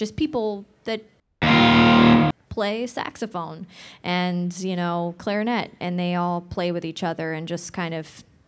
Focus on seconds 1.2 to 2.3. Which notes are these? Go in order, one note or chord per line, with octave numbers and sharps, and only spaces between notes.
D#2 F4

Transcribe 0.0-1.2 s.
Just people that